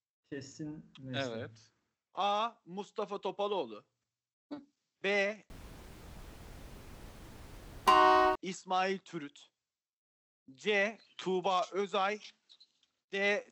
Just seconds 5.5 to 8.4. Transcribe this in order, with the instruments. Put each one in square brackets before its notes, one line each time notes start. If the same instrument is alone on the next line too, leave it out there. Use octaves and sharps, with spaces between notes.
[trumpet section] D#4 F#4 [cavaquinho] A#5 C6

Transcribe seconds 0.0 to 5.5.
Kesin nesne. Evet. A. Mustafa Topaloğlu B.